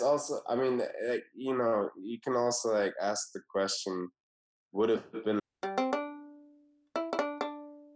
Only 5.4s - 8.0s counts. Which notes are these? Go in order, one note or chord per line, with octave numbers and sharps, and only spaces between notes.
G3
C4
D4
E4
E4
D4
D4